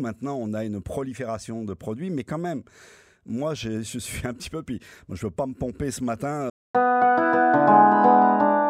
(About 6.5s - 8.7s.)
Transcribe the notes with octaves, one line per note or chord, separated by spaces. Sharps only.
B3
F#5
E4
B3
D3
G#3
B5
B3
A#5
D4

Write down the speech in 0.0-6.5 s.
Maintenant, on a une prolifération de produits, mais quand même. Moi, je, suis un petit peu, puis moi, je veux pas me pomper ce matin